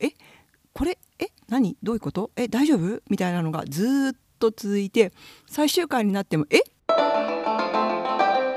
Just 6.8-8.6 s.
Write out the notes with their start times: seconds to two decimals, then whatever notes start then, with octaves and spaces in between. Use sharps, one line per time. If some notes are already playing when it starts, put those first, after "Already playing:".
6.89 E5
6.98 E3 D4 D5
7.14 A3 D4
7.28 E3
7.44 A3 D4
7.59 F3 F4 F5
7.74 A3 C4
7.89 F3
8.05 A3 C4
8.19 G3 G4 G5
8.35 C4